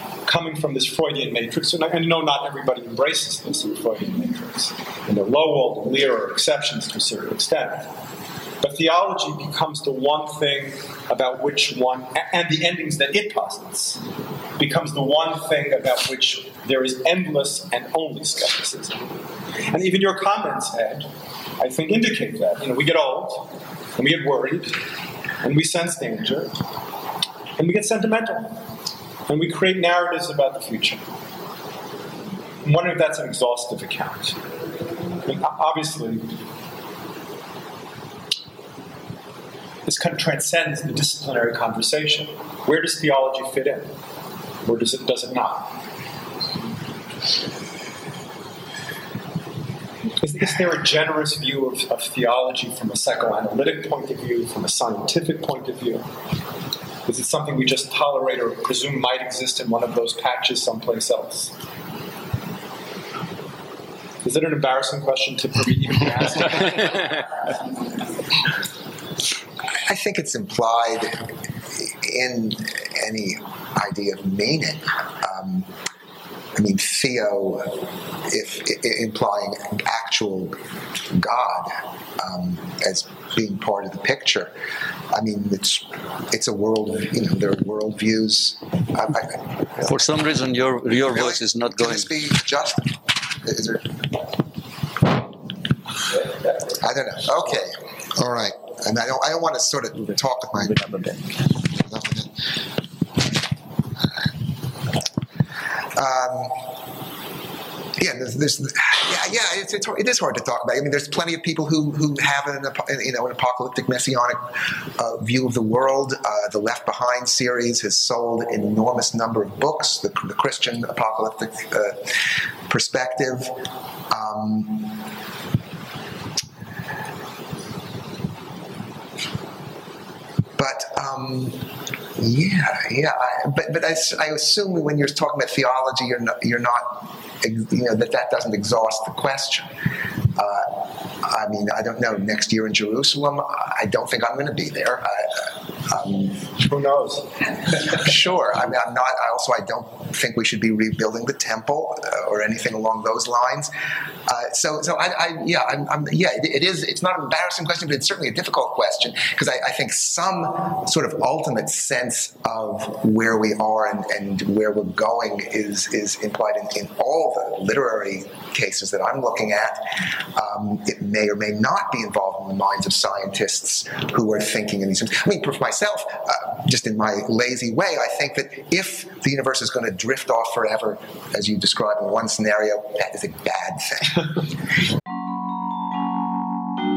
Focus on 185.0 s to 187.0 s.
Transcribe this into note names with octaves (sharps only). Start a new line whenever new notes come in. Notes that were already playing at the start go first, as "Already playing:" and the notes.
F#3 A#3 C#4 C6
B5
A#5
A5
F#3 A#3 C#4 G#5
G3 A#3 D4 F#4 G5